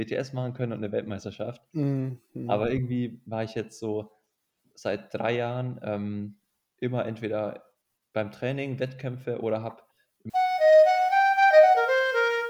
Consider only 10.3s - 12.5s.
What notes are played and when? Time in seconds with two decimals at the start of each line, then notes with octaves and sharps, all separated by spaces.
10.33 F#5
10.59 D#5
10.85 F#5
11.10 G5
11.36 G5
11.52 D#5
11.61 F#5
11.75 A#4
11.87 C5
12.13 A#4